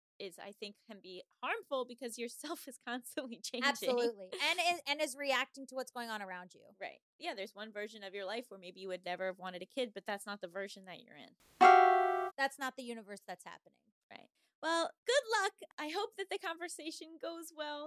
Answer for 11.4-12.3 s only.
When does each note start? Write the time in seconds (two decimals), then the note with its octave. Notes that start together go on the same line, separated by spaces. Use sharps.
11.61 F#4 G4 E5 F5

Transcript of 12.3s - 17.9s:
That's not the universe that's happening. Right. Well, good luck. I hope that the conversation goes well.